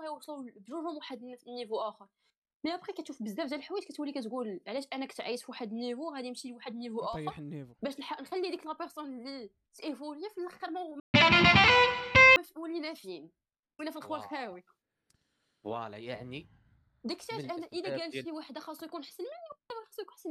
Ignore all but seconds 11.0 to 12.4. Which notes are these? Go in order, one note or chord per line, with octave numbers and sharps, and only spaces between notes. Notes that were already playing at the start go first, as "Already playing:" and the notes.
D4
E4
F4
F4
G4
A4
B4
C5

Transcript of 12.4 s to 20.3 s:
ولينا فين؟ ولا في الخوار خاوي. voilà يعني ديك الشيء أنا إلا قال شي وحده خاصو يكون أحسن مني ولا خاصو يكون أحسن